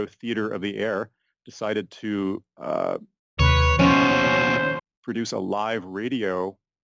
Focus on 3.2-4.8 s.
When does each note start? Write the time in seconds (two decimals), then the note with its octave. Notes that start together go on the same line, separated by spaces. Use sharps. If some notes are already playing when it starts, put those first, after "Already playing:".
3.39 D#2 C3 B4 C#5
3.79 D#2 B2 F3 C#4 C5